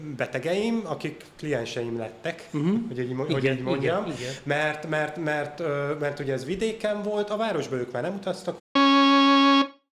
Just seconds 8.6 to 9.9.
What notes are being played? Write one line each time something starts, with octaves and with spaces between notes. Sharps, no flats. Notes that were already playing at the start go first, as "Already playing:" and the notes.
C#4